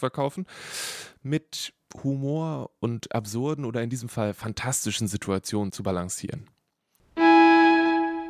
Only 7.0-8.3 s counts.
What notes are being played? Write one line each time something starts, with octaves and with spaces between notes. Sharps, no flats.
E4 G#5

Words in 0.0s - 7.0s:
verkaufen, mit Humor und absurden oder in diesem Fall fantastischen Situationen zu balancieren.